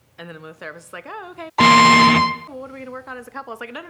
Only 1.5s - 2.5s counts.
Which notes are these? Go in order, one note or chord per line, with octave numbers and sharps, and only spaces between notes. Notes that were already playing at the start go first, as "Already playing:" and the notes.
E2 A#3 C6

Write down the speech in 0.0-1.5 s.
And then the therapist was like, "Oh, okay.